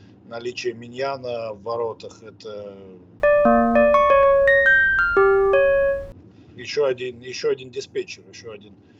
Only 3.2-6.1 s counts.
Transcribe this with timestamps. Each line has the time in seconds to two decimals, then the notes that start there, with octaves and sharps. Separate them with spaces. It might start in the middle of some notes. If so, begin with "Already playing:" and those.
3.23 D5
3.45 A#3
3.75 D5
3.94 C#6
4.10 C#5
4.23 C#5
4.48 A#6
4.66 G6
4.99 F6
5.17 G4
5.53 C#5